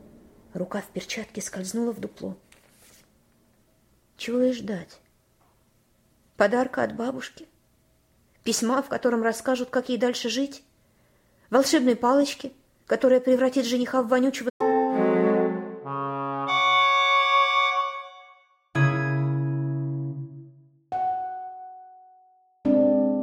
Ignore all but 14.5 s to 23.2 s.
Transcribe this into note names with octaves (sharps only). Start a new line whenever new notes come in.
C4 A4
F#3 G#3
C#3
C#5 F#5 D6
C#3 A#3 E4 D#6 G#6
F#5
G#3 C4 D4